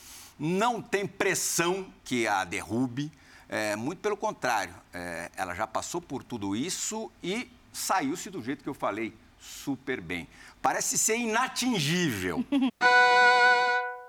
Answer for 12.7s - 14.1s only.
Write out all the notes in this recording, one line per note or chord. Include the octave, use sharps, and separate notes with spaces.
B4 F#5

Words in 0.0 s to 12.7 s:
não tem pressão que a derrube. É, muito pelo contrário, é, ela já passou por tudo isso e saiu-se do jeito que eu falei, super bem parece ser inatingível.